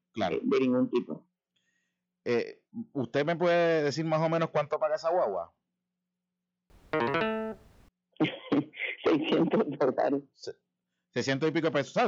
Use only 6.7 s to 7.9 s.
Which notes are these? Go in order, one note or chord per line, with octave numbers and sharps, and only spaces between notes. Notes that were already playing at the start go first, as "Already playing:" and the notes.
D#3
A#2
C#3
E3
A3